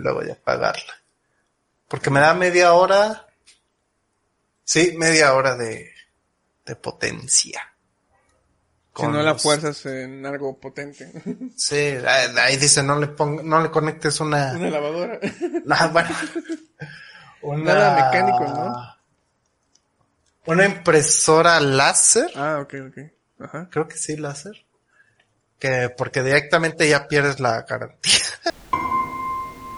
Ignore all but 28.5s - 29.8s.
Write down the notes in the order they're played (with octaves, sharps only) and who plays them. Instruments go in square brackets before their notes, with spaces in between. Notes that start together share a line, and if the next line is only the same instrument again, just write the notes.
[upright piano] C6